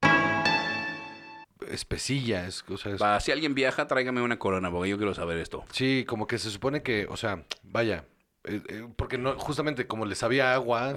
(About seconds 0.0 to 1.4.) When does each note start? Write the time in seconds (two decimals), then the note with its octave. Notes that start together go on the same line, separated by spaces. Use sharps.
0.03 C#4 E4
0.45 A5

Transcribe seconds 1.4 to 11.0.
Espesilla. Es, o sea, es- Va, si alguien viaja, tráigame una corona, porque yo quiero saber esto. sí, como que se supone que. O sea, vaya. eh, eh, porque no, justamente como le sabía agua.